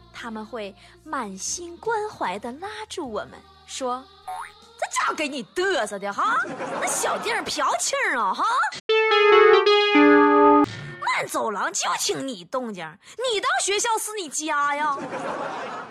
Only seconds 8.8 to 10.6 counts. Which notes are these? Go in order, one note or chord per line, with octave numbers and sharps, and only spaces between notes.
A4
G#4
F#4
G4
G#4
G#4
D4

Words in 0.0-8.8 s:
他们会满心关怀地拉住我们，说：“这家给你嘚瑟的哈，那小地儿飘气儿啊哈，